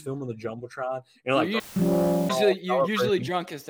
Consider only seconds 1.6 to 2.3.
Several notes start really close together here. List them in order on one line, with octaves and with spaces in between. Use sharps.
G3 F3 C#4